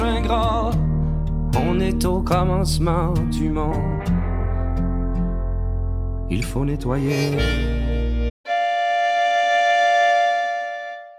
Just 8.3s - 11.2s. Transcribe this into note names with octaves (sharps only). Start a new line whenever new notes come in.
D5 F5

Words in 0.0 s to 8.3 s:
ingrat. On est au commencement du monde. Il faut nettoyer